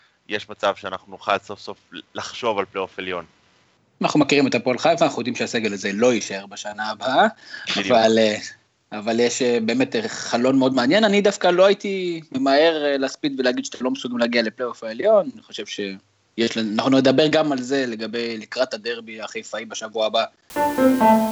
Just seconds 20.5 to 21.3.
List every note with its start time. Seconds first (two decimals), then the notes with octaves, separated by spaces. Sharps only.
20.56 D4
20.78 C4
21.01 A3